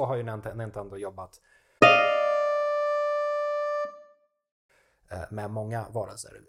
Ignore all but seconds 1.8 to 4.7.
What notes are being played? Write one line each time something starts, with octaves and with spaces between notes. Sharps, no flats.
D5 D#5 F5